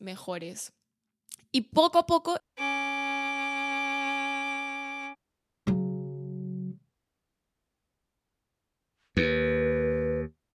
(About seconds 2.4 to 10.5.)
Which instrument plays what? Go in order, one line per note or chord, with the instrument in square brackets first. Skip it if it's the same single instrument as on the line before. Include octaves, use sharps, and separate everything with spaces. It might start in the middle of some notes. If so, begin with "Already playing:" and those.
[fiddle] C#4 D6
[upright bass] C#3 F#3
[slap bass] D#2 [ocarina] B4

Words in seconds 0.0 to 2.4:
mejores. Y poco a poco